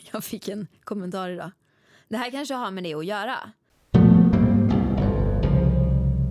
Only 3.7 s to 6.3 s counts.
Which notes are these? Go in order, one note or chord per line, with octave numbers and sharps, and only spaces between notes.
A#2 F3 A3 B3
G#2 G3 A#3 C4
C2 B2
G1 F2
C2 C#3 F3